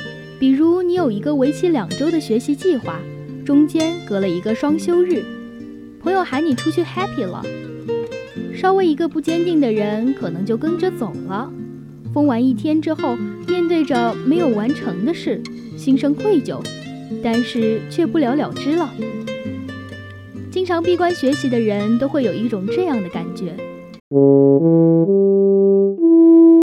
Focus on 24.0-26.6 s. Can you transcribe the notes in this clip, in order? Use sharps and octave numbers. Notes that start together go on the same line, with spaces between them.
C#3
E3
G3
E4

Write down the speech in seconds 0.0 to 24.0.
比如，你有一个为期两周的学习计划，中间隔了一个双休日，朋友喊你出去 happy 了，稍微一个不坚定的人可能就跟着走了。疯完一天之后，面对着没有完成的事，心生愧疚，但是却不了了之了。经常闭关学习的人都会有一种这样的感觉：